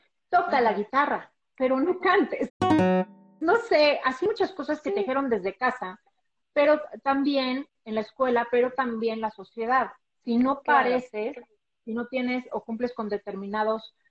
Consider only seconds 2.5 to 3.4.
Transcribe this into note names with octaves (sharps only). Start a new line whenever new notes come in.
F#4
D#4
F#3